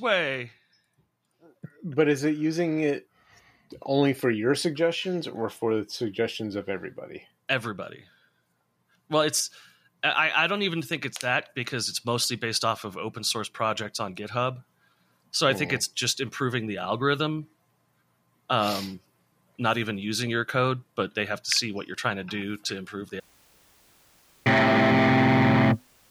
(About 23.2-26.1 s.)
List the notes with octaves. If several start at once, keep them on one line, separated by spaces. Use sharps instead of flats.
A2 C3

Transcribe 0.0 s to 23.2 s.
way. But is it using it only for your suggestions or for the suggestions of everybody? Everybody. Well, it's I, I don't even think it's that because it's mostly based off of open source projects on GitHub. So I think Oh. it's just improving the algorithm. Um, not even using your code, but they have to see what you're trying to do to improve the